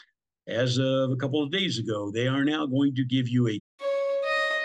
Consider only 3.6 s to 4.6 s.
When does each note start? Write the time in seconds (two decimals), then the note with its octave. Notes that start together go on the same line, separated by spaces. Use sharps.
3.80 C#5
4.24 D#5